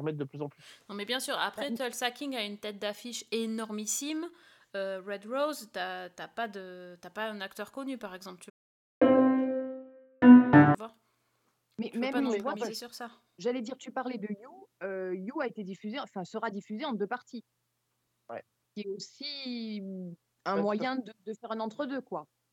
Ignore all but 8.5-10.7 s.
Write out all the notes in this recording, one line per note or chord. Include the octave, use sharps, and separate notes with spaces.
C4
B3
D3